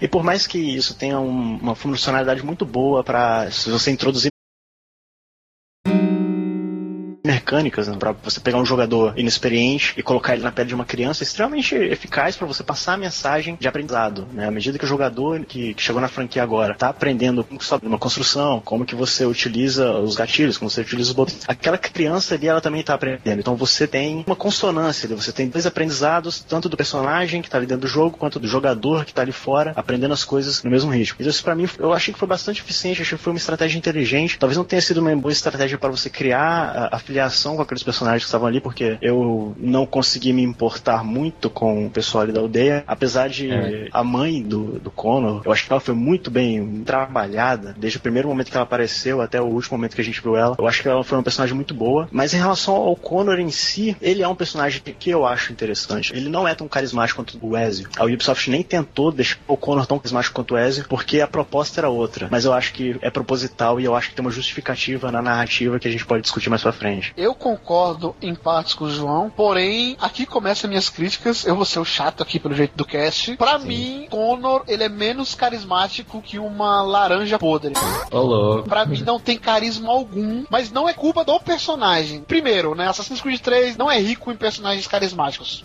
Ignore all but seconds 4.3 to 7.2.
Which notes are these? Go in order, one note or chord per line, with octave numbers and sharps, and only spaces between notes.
F#3 G3 D#4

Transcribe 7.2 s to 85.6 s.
mecânicas, né, para você pegar um jogador inexperiente e colocar ele na pele de uma criança, é extremamente eficaz para você passar a mensagem de aprendizado, né? À medida que o jogador que, que chegou na franquia agora tá aprendendo como uma construção, como que você utiliza os gatilhos, como você utiliza os botões, aquela criança ali ela também tá aprendendo. Então você tem uma consonância, ali, você tem dois aprendizados, tanto do personagem que tá ali dentro do jogo, quanto do jogador que tá ali fora, aprendendo as coisas no mesmo ritmo. Então isso pra mim, eu achei que foi bastante eficiente, achei que foi uma estratégia inteligente. Talvez não tenha sido uma boa estratégia para você criar a afiliação com aqueles personagens que estavam ali, porque eu não consegui me importar muito com o pessoal ali da aldeia, apesar de É. a mãe do, do Connor, eu acho que ela foi muito bem trabalhada, desde o primeiro momento que ela apareceu até o último momento que a gente viu ela. Eu acho que ela foi uma personagem muito boa, mas em relação ao Connor em si, ele é um personagem que- que eu acho interessante. Ele não é tão carismático quanto o Ezio. A Ubisoft nem tentou deixar o Connor tão carismático quanto o Ezio, porque a proposta era outra. Mas eu acho que é proposital e eu acho que tem uma justificativa na narrativa que a gente pode discutir mais pra frente. Eu concordo em partes com o João, porém, aqui começam minhas críticas. Eu vou ser o chato aqui pelo jeito do cast. Pra mim, Connor, ele é menos carismático que uma laranja podre. Ô, louco. Pra mim não tem carisma algum, mas não é culpa do personagem. Primeiro, né, Assassin's Creed 3 3 não é rico em personagens carismáticos.